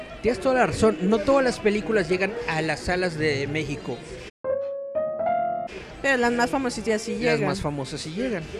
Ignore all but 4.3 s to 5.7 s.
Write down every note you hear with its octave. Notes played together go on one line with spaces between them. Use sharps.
C5
C#5
D#5
E5
F5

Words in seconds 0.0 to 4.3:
Tienes toda la razón, no todas las películas llegan a las salas de México.